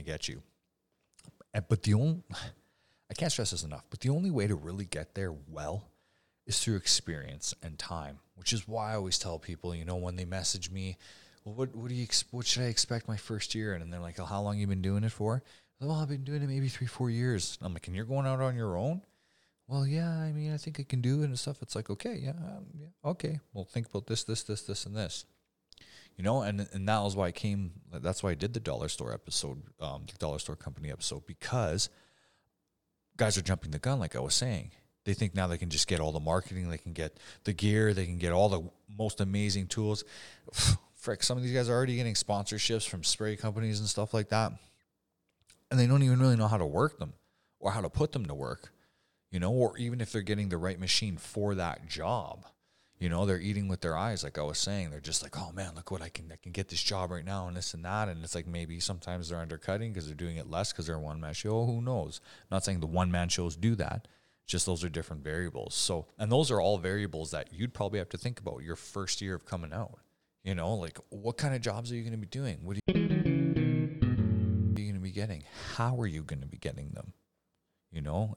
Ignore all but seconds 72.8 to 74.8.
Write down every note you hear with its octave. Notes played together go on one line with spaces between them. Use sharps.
F#3
E3 G#3
D#3 F#3
C#3 E3
B2 D#3
G#2 B2
F#2 A2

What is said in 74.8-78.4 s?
you going to be getting how are you going to be getting them you know?